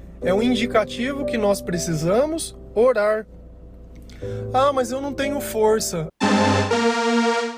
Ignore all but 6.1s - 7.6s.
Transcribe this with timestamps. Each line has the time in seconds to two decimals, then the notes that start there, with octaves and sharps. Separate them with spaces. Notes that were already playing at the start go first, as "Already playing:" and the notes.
6.20 G2 G#3 C4 A5
6.71 A#3 A#4